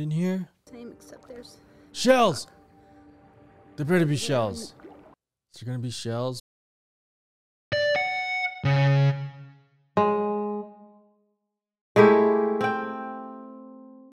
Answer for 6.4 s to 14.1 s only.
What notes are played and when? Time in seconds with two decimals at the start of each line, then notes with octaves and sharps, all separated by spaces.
7.73 D5
7.96 F#5
8.65 C#3
9.97 G#3
11.96 G#3 A3 E4 G4
12.61 C4 G5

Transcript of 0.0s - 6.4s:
in here? Same, except there's Shells! There better be shells. Is there gonna be shells?